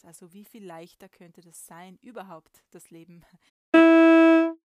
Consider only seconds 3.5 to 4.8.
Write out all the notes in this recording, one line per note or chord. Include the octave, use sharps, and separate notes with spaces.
E4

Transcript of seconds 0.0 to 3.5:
Also wie viel leichter könnte das sein, überhaupt das Leben,